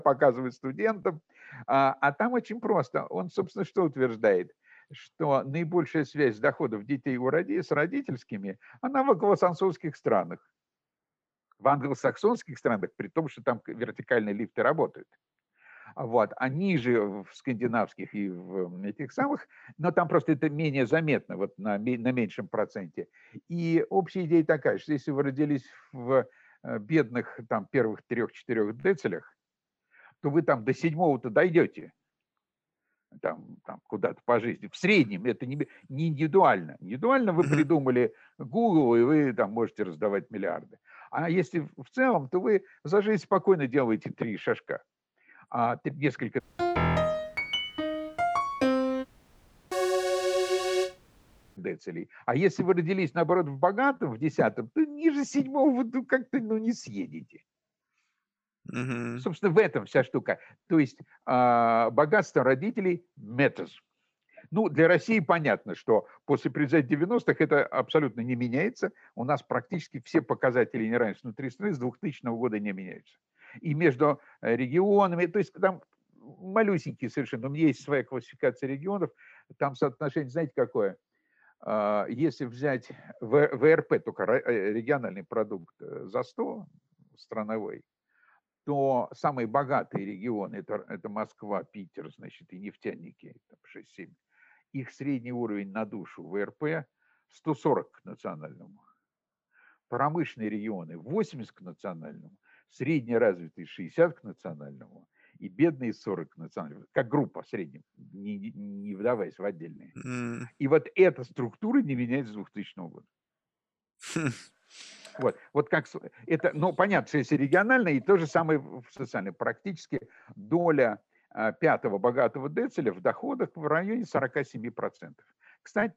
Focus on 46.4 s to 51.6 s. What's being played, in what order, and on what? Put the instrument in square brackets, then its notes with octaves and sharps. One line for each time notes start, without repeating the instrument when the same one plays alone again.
[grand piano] F4
E1
D#5
C#7
F#7
D#4
F5
C#6
C4
[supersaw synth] F#4 C#5